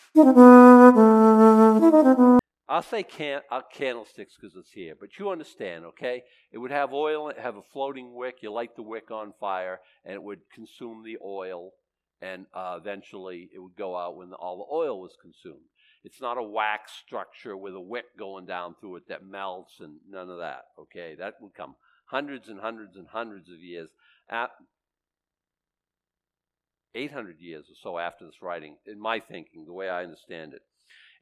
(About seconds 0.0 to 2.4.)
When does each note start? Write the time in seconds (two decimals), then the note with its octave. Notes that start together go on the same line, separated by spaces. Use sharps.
0.15 D#4
0.24 C4
0.34 B3
0.95 A3
1.80 E4
1.91 D#4
2.03 C4
2.16 B3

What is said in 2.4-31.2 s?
I'll say can, uh, candlesticks because it's here, but you understand, okay? It would have oil, have a floating wick. You light the wick on fire, and it would consume the oil, and uh, eventually it would go out when the, all the oil was consumed. It's not a wax structure with a wick going down through it that melts, and none of that, okay? That would come hundreds and hundreds and hundreds of years 800 years or so after this writing, in my thinking, the way I understand it.